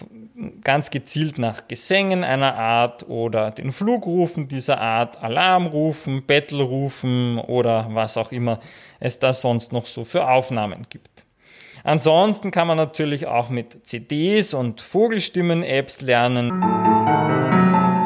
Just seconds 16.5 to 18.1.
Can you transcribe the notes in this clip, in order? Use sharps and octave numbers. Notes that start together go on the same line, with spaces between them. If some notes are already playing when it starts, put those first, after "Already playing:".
Already playing: F#3
A2 A5
A2 A5
D#3 F#5
C3
F#3
F#3 A5